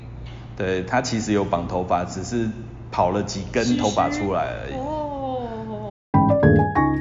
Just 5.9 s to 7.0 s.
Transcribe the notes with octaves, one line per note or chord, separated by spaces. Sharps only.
A1 G#2 G5 B5
D5
D#1 G2 A#2 A3 G#4 G#6
G#5
C#2 D#4 G#5 C#6 A#6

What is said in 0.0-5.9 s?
对，它其实有绑头发，只是跑了几根头发出来而已。